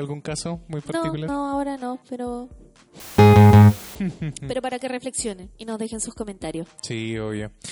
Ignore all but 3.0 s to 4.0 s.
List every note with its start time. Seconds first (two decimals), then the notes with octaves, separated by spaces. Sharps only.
3.18 G#2 G#4
3.36 G#2
3.53 G#2